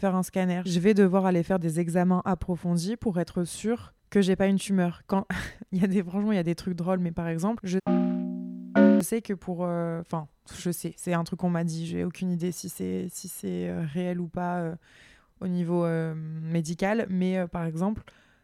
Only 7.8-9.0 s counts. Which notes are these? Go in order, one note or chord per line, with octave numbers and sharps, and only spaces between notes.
F#3 B3 F4
G#3 C#4 F#4 C#5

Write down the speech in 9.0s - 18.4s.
sais que pour, euh, enfin je sais, c'est un truc qu'on m'a dit, j'ai aucune idée si c'est si c'est euh, réel ou pas euh, au niveau médical, mais par exemple